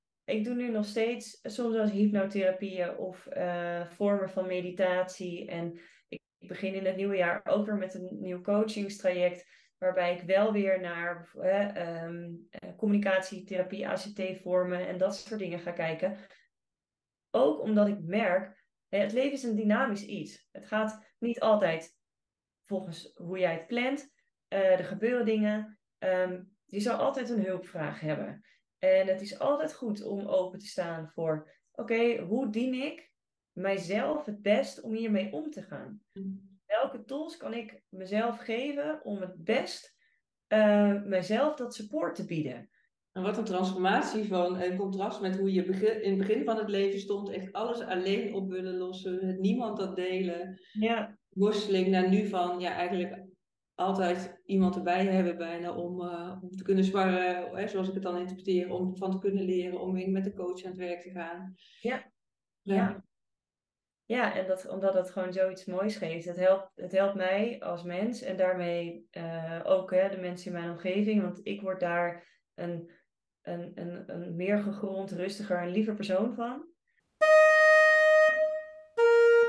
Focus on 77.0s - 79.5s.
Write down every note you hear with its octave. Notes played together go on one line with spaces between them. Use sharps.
D#5
A#4